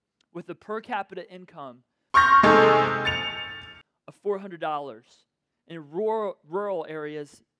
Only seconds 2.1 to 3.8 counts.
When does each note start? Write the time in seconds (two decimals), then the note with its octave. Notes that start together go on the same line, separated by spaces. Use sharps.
2.14 C6 C#6 F6 G6 A#6
2.43 C3 G#3 D#4 G#4 A4
3.05 A6 C#7 F7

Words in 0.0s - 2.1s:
with a per capita income